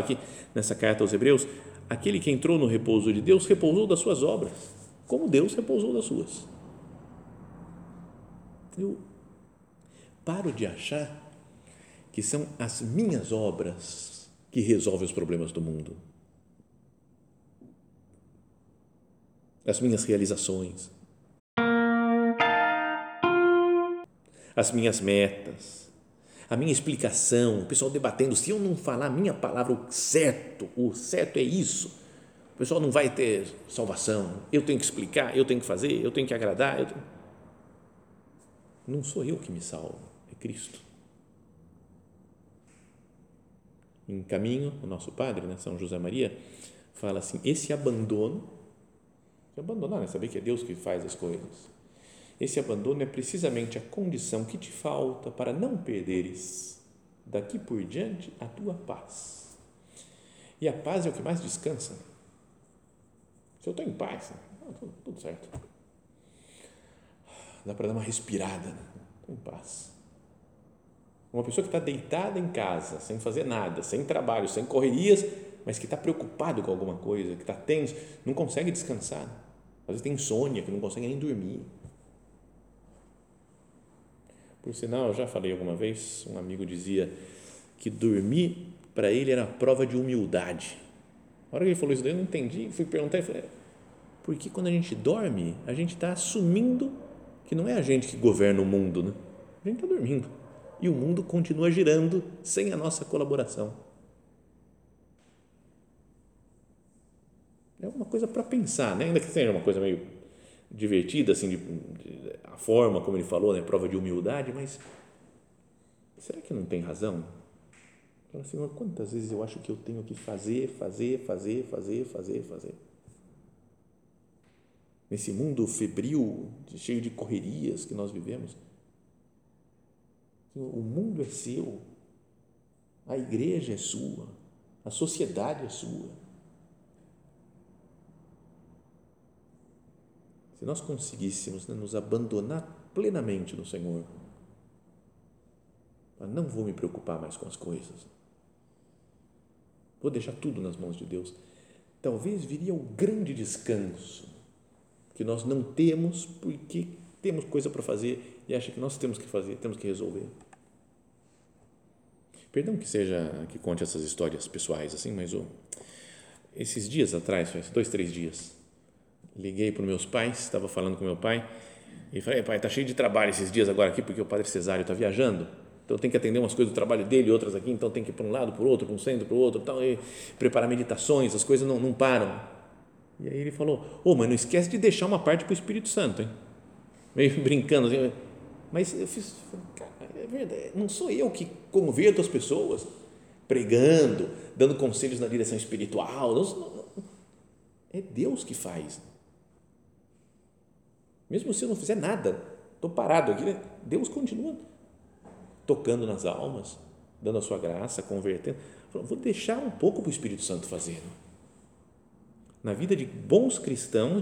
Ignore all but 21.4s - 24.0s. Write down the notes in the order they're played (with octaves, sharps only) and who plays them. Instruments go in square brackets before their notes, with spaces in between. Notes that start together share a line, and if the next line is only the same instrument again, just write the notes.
[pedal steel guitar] A#3
D#4 F5 A5
F4